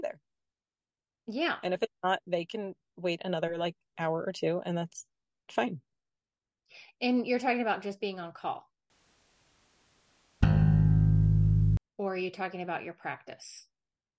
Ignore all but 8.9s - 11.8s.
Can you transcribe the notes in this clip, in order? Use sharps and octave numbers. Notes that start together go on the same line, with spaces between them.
G#1 F2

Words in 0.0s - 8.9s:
there. Yeah. And if it's not, they can wait another like hour or two and that's fine. And you're talking about just being on call